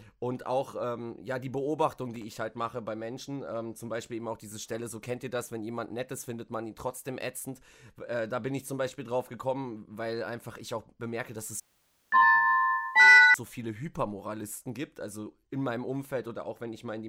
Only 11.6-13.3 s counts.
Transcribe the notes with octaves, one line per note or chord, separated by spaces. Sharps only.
A#5 C6 A6
A5 F#6 B6